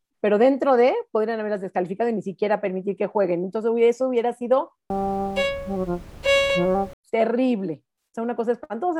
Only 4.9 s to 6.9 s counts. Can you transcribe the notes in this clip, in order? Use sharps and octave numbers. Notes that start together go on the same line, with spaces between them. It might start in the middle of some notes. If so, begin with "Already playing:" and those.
Already playing: G3
C#5
G3
F#3
F3
C#5
F3
F#3
G3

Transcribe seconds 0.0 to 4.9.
pero dentro de podrían haberlas descalificado y ni siquiera permitir que jueguen. Entonces eso hubiera sido